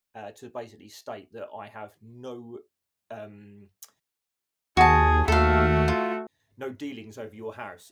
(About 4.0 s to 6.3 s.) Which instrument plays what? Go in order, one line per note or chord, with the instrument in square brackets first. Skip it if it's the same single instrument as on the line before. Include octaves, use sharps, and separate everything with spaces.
[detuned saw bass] D#2 [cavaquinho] F#4 A5 [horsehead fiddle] G#4
[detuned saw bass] D#2 [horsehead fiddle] A3 F#4 [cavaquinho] A4 F5
[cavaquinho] F4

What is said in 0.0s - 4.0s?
uh, to basically state that I have no um,